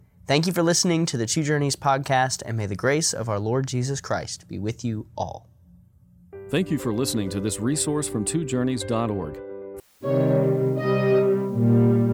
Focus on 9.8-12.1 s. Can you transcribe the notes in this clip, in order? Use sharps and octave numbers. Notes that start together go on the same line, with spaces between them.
C3 D#3 G3 C#5
C3 G3 D#5
A#2 G3